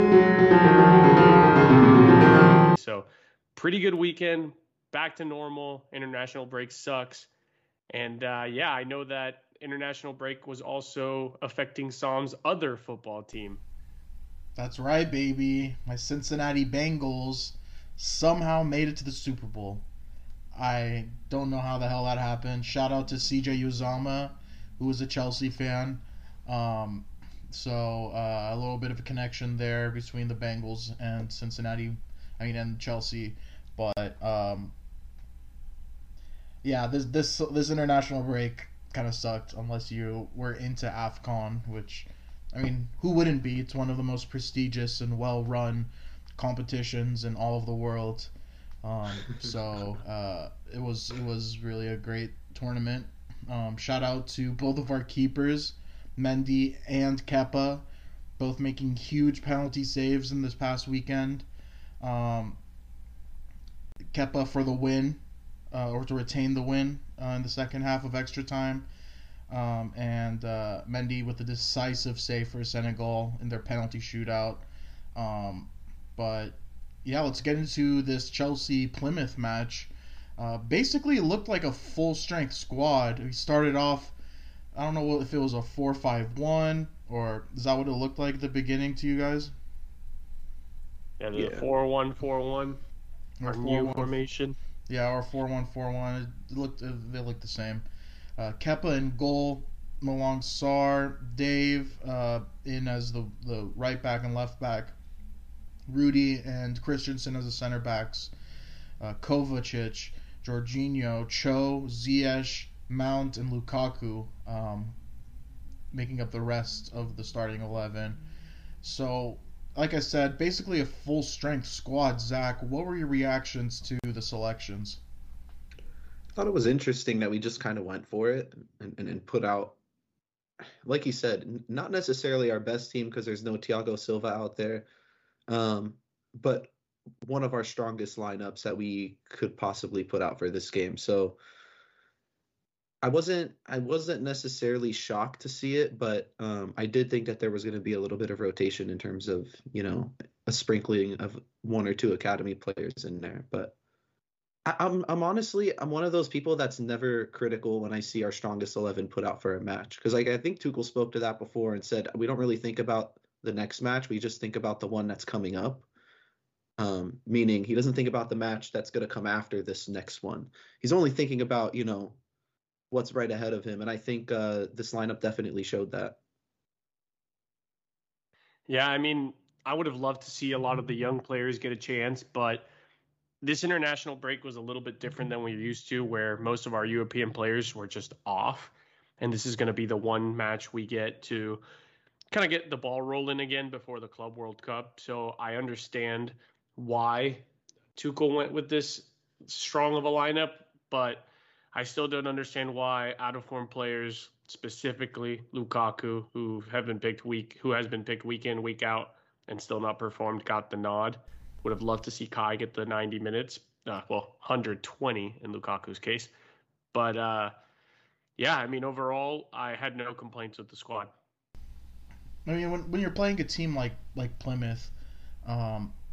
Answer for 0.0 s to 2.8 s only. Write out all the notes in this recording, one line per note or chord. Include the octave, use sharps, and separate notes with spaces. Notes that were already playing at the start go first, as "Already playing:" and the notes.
Already playing: F#3 G#3
F#3
F#3
F3
D#3
F3
F#3
C#3
F3
F3
D#3
C#3
C3
A#2
F#3
F3
D#3
F3